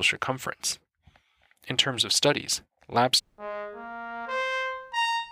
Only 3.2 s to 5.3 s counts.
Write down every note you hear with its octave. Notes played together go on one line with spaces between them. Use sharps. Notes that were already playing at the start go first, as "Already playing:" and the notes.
G#3
A#3
C5
A#5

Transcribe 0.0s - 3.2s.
circumference. In terms of studies, labs